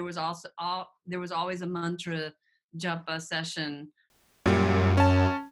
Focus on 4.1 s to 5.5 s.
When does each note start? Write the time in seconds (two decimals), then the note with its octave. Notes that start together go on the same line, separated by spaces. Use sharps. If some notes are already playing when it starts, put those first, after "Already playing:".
4.46 F#2 A#2 G3
4.97 C#4 A5